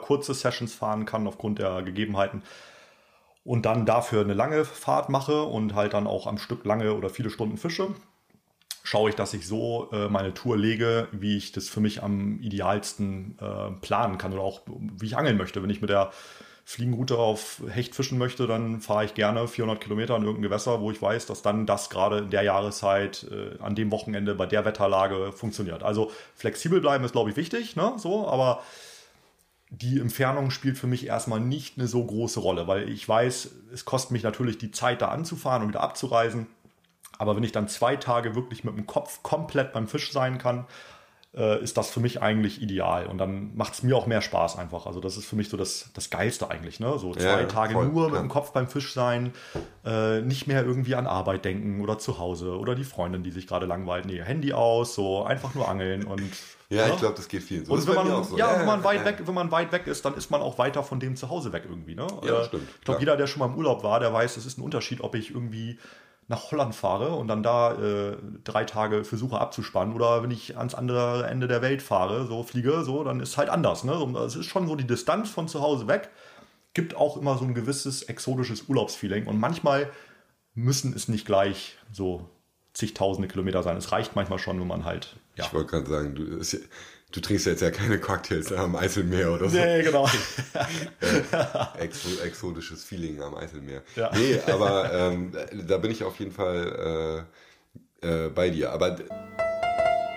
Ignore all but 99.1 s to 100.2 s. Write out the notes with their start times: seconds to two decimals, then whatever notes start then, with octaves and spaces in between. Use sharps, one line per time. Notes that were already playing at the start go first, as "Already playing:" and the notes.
Already playing: G2 A3 E5
99.39 E5
99.63 F5
99.78 E5
99.85 F5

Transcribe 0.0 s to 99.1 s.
kurze Sessions fahren kann aufgrund der Gegebenheiten und dann dafür eine lange Fahrt mache und halt dann auch am Stück lange oder viele Stunden fische, schaue ich, dass ich so äh, meine Tour lege, wie ich das für mich am idealsten äh, planen kann oder auch wie ich angeln möchte. Wenn ich mit der Fliegenroute auf Hecht fischen möchte, dann fahre ich gerne 400 Kilometer in irgendein Gewässer, wo ich weiß, dass dann das gerade in der Jahreszeit, äh, an dem Wochenende, bei der Wetterlage funktioniert. Also flexibel bleiben ist, glaube ich, wichtig, ne? So, aber die Entfernung spielt für mich erstmal nicht eine so große Rolle, weil ich weiß, es kostet mich natürlich die Zeit, da anzufahren und wieder abzureisen. Aber wenn ich dann zwei Tage wirklich mit dem Kopf komplett beim Fisch sein kann, äh, ist das für mich eigentlich ideal. Und dann macht es mir auch mehr Spaß einfach. Also das ist für mich so das, das Geilste eigentlich. Ne? So zwei ja, Tage voll, nur mit dem Kopf beim Fisch sein, äh, nicht mehr irgendwie an Arbeit denken oder zu Hause oder die Freundin, die sich gerade langweilt. Nee, Handy aus, so einfach nur angeln und ja, ja, ich glaube, das geht vielen so. Und wenn man, so. ja, ja, wenn man weit weg, wenn man weit weg ist, dann ist man auch weiter von dem zu Hause weg irgendwie. Ne? Ja, äh, stimmt. Ich glaube, jeder, der schon mal im Urlaub war, der weiß, es ist ein Unterschied, ob ich irgendwie nach Holland fahre und dann da äh, drei Tage versuche abzuspannen oder wenn ich ans andere Ende der Welt fahre, so fliege, so, dann ist halt anders. Ne? Es ist schon so die Distanz von zu Hause weg, gibt auch immer so ein gewisses exotisches Urlaubsfeeling und manchmal müssen es nicht gleich so zigtausende Kilometer sein. Es reicht manchmal schon, wenn man halt. Ja. Ich wollte gerade sagen, du, Du trinkst jetzt ja keine Cocktails am Eiselmeer oder so. Nee, genau. äh, exo exotisches Feeling am Eiselmeer. Ja. Nee, aber ähm, da bin ich auf jeden Fall äh, äh, bei dir. Aber